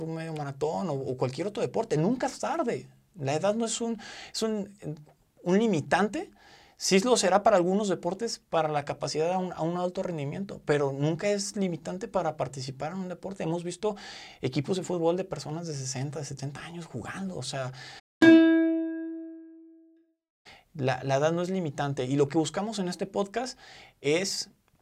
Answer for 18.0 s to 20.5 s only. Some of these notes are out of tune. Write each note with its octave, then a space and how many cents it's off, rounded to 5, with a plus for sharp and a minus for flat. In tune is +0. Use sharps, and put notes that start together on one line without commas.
E4 -20